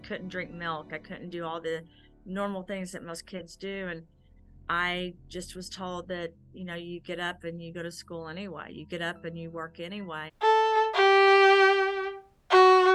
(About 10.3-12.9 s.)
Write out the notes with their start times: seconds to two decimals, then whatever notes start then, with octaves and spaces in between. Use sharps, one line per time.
10.42 A4
10.95 G4
12.51 F#4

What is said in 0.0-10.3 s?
I couldn't drink milk. I couldn't do all the normal things that most kids do and I just was told that, you know, you get up and you go to school anyway. You get up and you work anyway.